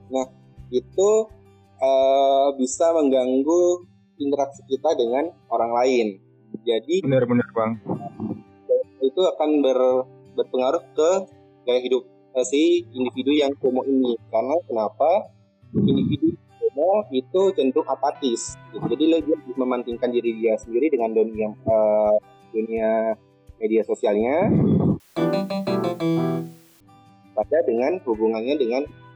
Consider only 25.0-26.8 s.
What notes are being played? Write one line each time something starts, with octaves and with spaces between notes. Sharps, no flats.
E3 F3 B3 D4 G4
G3
G3
B2 G3 A3 E4 G4
F3
E3
B2 B3 E4 G4